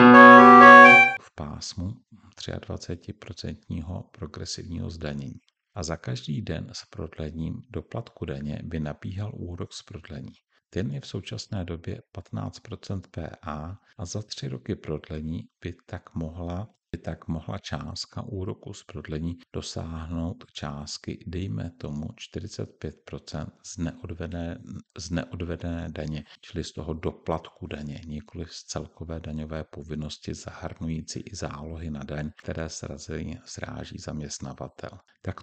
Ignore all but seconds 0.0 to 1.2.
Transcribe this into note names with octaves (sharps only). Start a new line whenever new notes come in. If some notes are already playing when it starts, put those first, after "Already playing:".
Already playing: B2 B3
C#5
G4
C#5
G5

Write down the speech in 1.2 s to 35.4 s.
v pásmu 23% progresivního zdanění. A za každý den s prodlením doplatku daně by nabíhal úrok z prodlení. Ten je v současné době 15% PA a za tři roky prodlení by tak mohla by tak mohla částka úroku z prodlení dosáhnout částky, dejme tomu 45% z neodvedené, z neodvedené daně, čili z toho doplatku daně, nikoli z celkové daňové povinnosti zahrnující i zálohy na daň, které srazí, sráží zaměstnavatel. Tak